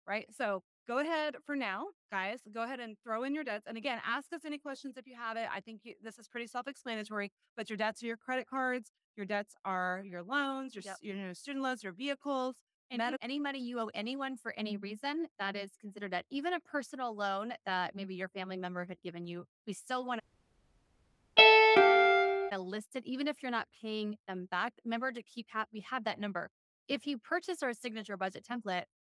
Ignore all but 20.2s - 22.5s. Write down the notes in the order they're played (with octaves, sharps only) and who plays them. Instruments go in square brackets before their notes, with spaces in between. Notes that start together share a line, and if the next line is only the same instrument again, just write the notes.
[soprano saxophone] A4 [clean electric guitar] E5
[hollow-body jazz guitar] G4 [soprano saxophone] F5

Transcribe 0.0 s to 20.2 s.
Right. So go ahead for now, guys, go ahead and throw in your debts. And again, ask us any questions if you have it. I think you, this is pretty self explanatory, but your debts are your credit cards, your debts are your loans, your, yep. your, your student loans, your vehicles. And any money you owe anyone for any mm-hmm. reason, that is considered debt. Even a personal loan that maybe your family member had given you, we still want